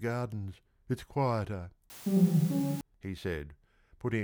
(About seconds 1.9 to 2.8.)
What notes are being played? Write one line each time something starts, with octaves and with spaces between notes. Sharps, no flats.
G3
F3
E3
D3
C#4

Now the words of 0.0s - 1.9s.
gardens, it's quieter,"